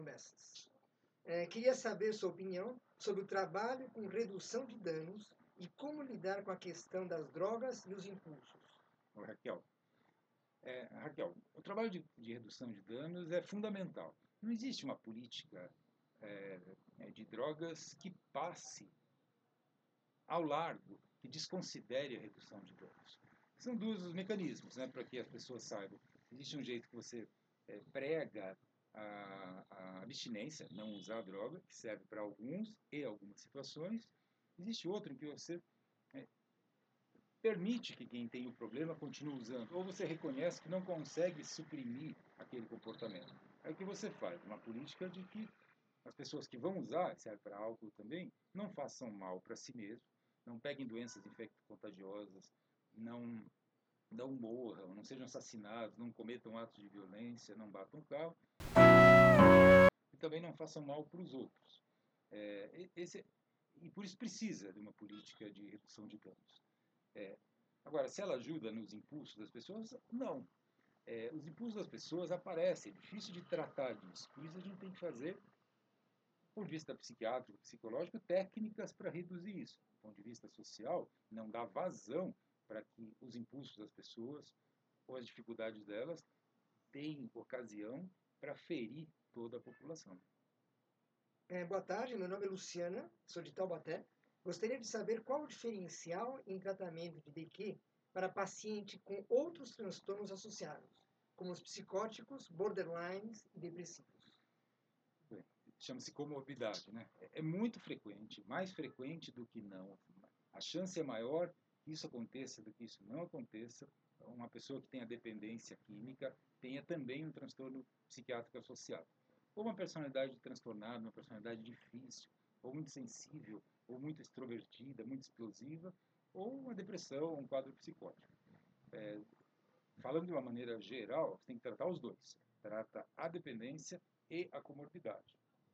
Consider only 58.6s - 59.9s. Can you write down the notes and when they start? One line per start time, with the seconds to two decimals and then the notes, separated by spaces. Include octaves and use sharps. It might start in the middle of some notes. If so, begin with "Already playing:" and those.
58.76 B2 F#3 C#4 E4 E5
59.39 F#2 F#3 C#4 E4 C#5